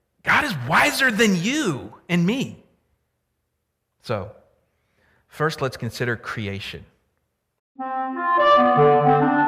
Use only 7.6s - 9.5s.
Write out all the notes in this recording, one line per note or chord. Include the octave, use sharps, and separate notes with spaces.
C4
F4
D5
B3
D3
C4
D4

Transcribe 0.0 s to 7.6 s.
God is wiser than you and me. So, first let's consider creation.